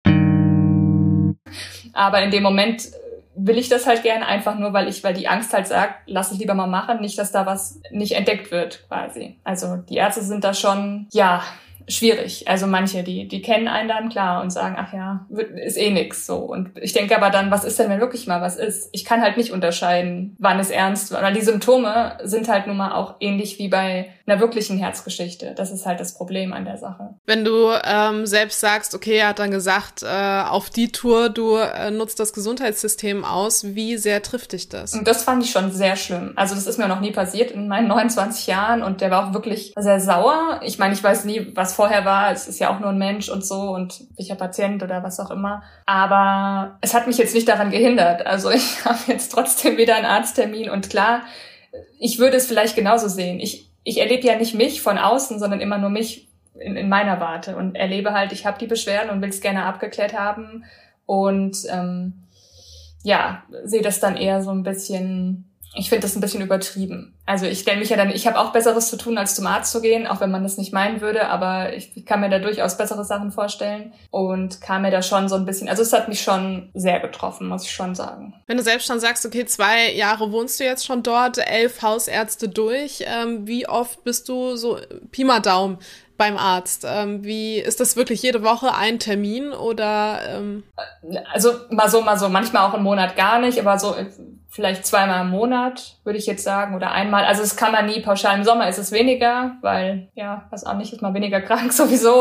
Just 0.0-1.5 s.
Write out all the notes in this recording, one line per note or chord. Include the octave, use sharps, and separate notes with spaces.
G2 D#3